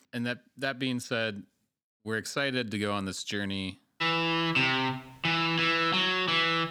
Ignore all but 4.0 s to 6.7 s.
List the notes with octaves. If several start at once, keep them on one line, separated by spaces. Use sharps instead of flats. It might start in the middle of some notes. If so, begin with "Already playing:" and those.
Already playing: E3
C3
E3
E3
F#3
E3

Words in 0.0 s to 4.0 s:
and that that being said, we're excited to go on this journey